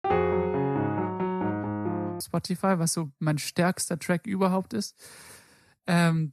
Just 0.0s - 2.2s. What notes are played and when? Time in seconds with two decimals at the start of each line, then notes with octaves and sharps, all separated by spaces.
0.04 G4
0.10 F2 F#4 G#4
0.32 F#3
0.54 C#3
0.75 G#2
0.98 F#3
1.20 F#3
1.41 G#2
1.64 G#2
1.85 F3